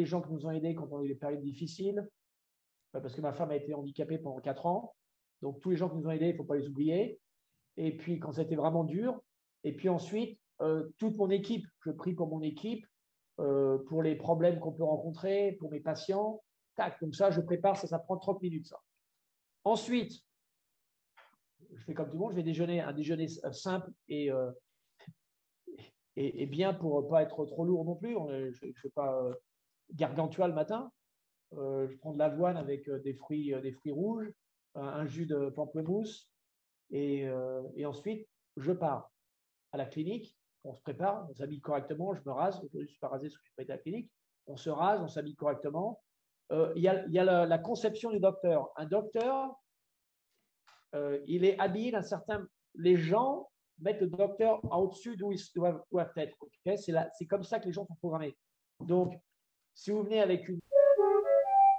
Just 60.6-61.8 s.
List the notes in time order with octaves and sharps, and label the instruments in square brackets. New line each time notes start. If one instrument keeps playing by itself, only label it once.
[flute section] C#5 D5
G4 G#4
C#5 E5
G5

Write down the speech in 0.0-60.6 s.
gens qui nous ont aidés quand on a eu des périodes difficiles, parce que ma femme a été handicapée pendant quatre ans. Donc, tous les gens qui nous ont aidés, il ne faut pas les oublier. Et puis, quand c'était vraiment dur. Et puis ensuite, euh, toute mon équipe, je prie pour mon équipe, euh, pour les problèmes qu'on peut rencontrer, pour mes patients. Tac, comme ça, je prépare, ça, ça prend 30 minutes, ça. Ensuite, je fais comme tout le monde, je vais déjeuner un déjeuner euh, simple et, et, bien pour ne pas être trop lourd non plus. Je ne fais pas gargantua le matin. Euh, je prends de l'avoine avec euh, des fruits, euh, des fruits rouges, un jus de pamplemousse, et, et, ensuite, je pars à la clinique. On se prépare, on s'habille correctement. Je me rase. Aujourd'hui, je ne suis pas rasé parce que je clinique. On se rase, on s'habille correctement. Il y a, la, conception du docteur. Un docteur, il est habile, un certain. Les gens mettent le docteur au-dessus d'où ils doivent, être. c'est comme ça que les gens sont programmés. Donc, si vous venez avec une